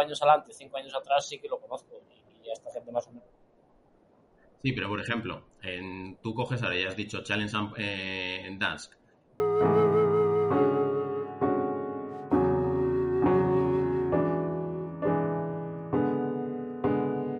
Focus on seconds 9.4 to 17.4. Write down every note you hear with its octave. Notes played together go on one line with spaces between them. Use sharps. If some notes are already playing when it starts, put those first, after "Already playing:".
Already playing: G#2 E3 G#4
G#2 E3 A3
D3 G#3 C#4 F#4
D3 G#3 C#4 F#4
E2 C#3 F#3 F#4
E2 C#3 F#3
E3 G#3 D4
E3 G#3 D4
D3 G#3 B3
D3 G#3 B3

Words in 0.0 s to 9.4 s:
años adelante, cinco años atrás, sí que lo conozco y a esta gente más o menos. Sí, pero por ejemplo, en, tú coges ahora, ya has dicho Challenge eh, en Dansk.